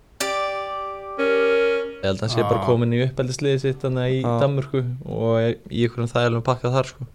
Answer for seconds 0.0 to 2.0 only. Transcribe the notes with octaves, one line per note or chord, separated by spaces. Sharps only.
G4 D5
C#4 A#4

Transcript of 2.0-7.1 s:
Ég held að hann sé bara Ah. komin í uppeldisliði sitt þannig í Ah. Danmörku og er í einhverjum þægilegum pakkað þar sko.